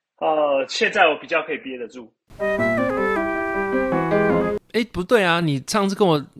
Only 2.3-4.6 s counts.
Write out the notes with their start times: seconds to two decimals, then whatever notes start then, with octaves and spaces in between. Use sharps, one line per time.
2.39 G3 D#5
2.58 A#2 E5
2.78 C4 D5
2.90 G#4
2.97 G3 A4
3.16 E4 G4
3.35 E4
3.54 G3
3.72 C4
3.92 E3 F#4
4.11 G#3 G4
4.30 F2 F4
4.41 G#4